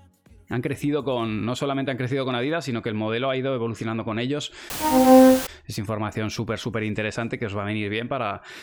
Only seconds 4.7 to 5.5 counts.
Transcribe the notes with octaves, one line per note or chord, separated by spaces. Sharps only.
D#4
C4
C4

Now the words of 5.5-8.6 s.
Es información súper, súper interesante que os va a venir bien para,